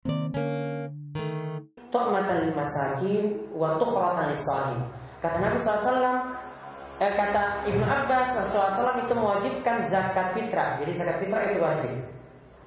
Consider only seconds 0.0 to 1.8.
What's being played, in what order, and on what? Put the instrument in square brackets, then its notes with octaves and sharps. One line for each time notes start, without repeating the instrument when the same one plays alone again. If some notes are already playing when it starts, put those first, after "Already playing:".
[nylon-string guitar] C3 D5 [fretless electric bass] D#3 A#3 C4
[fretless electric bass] D3 [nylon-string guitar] A#3 C#4
[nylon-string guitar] D#3 A3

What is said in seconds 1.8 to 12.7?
tu'matan lil masakin wa tukhratan lis Kata Nabi SAW, eh, kata Ibnu Abbas Rasulullah itu mewajibkan zakat fitrah. Jadi zakat fitrah itu wajib.